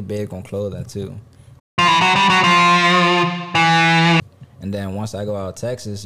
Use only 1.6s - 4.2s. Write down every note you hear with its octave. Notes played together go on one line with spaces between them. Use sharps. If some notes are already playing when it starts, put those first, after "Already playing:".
F3
E3
F#3
G3
F#3
F3
E3